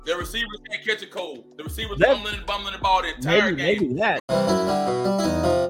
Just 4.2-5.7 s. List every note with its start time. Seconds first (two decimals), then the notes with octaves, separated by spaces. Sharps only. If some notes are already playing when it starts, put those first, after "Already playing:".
4.29 C3 E3 G3
4.47 F#2 E4
4.67 D3 G3
4.87 B2
5.04 G3
5.19 E4
5.24 E2 D#4
5.44 C3 F3